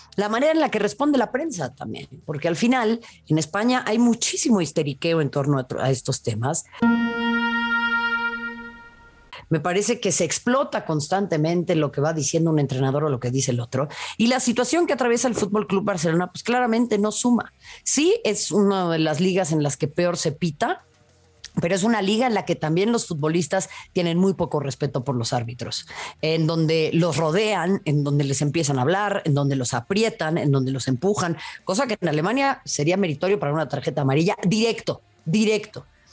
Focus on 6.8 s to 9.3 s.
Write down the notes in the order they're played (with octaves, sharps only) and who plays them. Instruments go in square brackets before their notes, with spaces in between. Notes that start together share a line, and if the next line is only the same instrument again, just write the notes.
[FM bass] A#3 [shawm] A#4